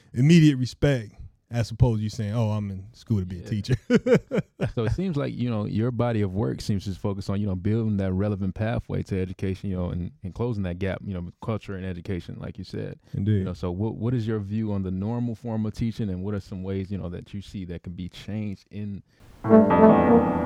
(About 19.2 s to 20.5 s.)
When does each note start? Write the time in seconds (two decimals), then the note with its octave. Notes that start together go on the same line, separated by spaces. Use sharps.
19.44 A2
19.50 G2 A3
19.70 F2
19.79 A3
19.89 E2
20.08 F2 A#3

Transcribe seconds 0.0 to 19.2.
immediate respect as opposed to you saying, "Oh, I'm in school to be a teacher." So it seems like you know your body of work seems to focus on you know building that relevant pathway to education, you know, and, and closing that gap, you know, with culture and education, like you said. Indeed. You know, so what what is your view on the normal form of teaching, and what are some ways you know that you see that can be changed in